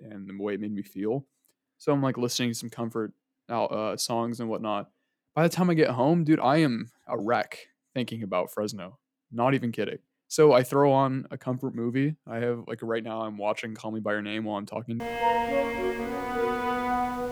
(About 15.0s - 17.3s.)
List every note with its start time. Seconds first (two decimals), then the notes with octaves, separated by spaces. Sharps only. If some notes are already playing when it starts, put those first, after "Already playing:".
Already playing: A#3
15.21 B4 F5 A#5
15.48 C#4
15.76 F#4 A#4
16.04 B3 C#4
16.32 F#4 A#4
16.60 B4
16.89 F#5 B5
17.16 B4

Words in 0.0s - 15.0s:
and the way it made me feel. So I'm like listening to some comfort out uh, songs and whatnot. By the time I get home, dude, I am a wreck thinking about Fresno. Not even kidding. So I throw on a comfort movie. I have like right now I'm watching Call Me by Your Name while I'm talking